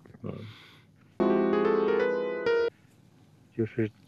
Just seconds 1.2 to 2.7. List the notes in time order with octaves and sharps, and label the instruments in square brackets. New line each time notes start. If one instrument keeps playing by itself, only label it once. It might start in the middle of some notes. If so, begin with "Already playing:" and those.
Already playing: [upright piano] F3 G#3 C4 E4 [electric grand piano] F#4
[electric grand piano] G4
G#4
A4
A#4
B4
A#4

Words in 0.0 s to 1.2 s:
嗯，